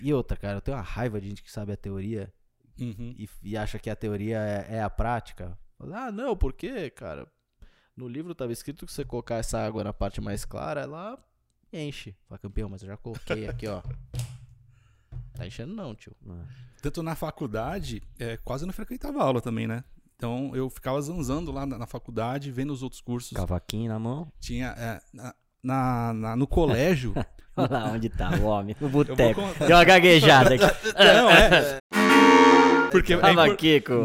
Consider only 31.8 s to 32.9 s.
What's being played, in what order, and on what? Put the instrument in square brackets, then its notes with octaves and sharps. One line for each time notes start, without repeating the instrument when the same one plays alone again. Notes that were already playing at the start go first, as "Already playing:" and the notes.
[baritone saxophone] F2 [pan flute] G#3
[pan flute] C#4 [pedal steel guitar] A#4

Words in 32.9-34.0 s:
porque é Tava impor- aqui com...